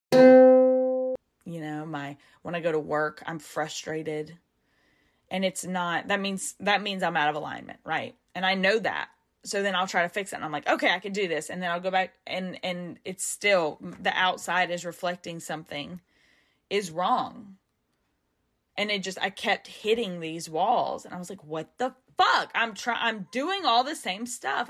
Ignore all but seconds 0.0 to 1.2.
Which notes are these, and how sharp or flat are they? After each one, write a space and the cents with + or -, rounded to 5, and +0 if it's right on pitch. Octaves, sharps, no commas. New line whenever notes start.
C4 -25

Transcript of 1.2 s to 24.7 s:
You know, my when I go to work, I'm frustrated and it's not that means that means I'm out of alignment, right? And I know that. so then I'll try to fix it and I'm like, okay, I can do this. And then I'll go back and and it's still the outside is reflecting something is wrong. And it just I kept hitting these walls and I was like, what the fuck? I'm trying I'm doing all the same stuff.